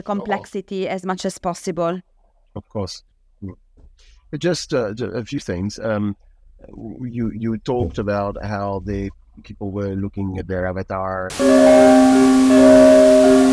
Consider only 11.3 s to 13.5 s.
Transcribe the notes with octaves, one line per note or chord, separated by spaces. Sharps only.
C4 G4 C#5
D#5
F5
G5
C4 G4
C4 G4
C4 G4 D#5
C#5
D#5
C4 G4
C4 G4 F5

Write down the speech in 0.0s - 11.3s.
complexity oh. as much as possible of course mm. just uh, a few things um, you you talked about how the people were looking at their avatar